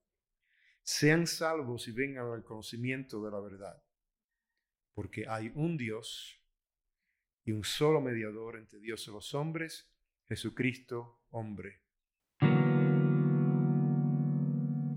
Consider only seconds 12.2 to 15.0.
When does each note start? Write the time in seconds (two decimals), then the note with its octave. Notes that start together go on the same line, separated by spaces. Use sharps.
12.42 D3 E3 F#3 A#3 B3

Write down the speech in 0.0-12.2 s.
sean salvos y vengan al conocimiento de la verdad. Porque hay un Dios y un solo mediador entre Dios y los hombres, Jesucristo hombre,